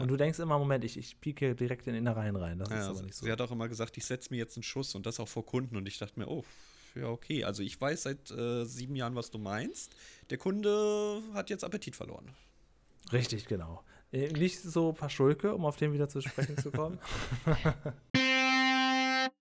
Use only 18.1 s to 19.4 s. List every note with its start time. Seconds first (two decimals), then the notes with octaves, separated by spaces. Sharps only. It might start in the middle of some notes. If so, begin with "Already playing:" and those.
18.15 C4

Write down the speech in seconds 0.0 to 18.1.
Und du denkst immer, Moment, ich, ich pieke direkt in Innereien rein. Das ja, ist aber nicht so. Sie hat auch immer gesagt, ich setze mir jetzt einen Schuss und das auch vor Kunden. Und ich dachte mir, oh, ja, okay. Also ich weiß seit äh, sieben Jahren, was du meinst. Der Kunde hat jetzt Appetit verloren. Richtig, genau. Äh, nicht so Paschulke, um auf den wieder zu sprechen zu kommen.